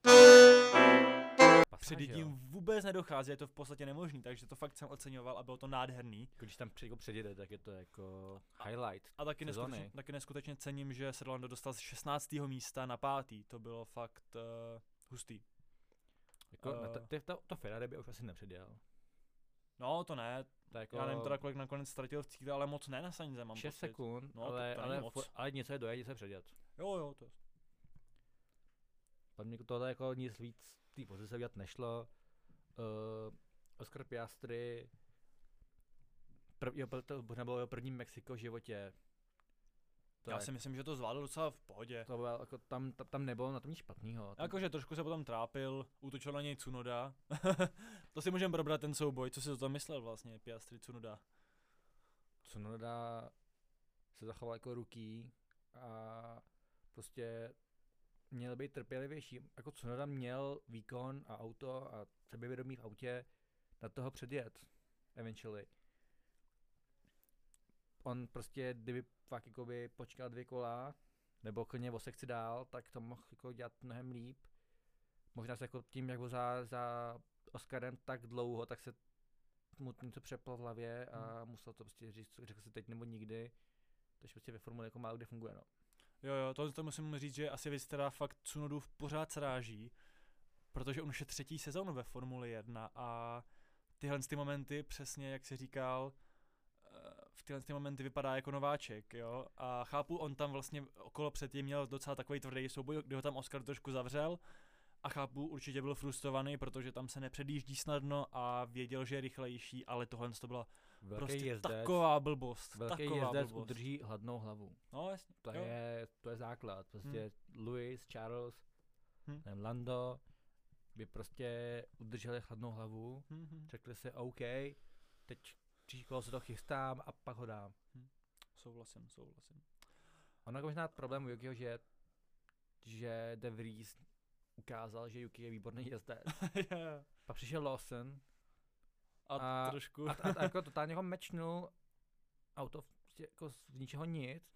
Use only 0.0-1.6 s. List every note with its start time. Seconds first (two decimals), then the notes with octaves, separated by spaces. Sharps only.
0.07 C3 G3 B3 D4
0.73 B2 G3 C4 E4
1.40 E3 A3 C4 E4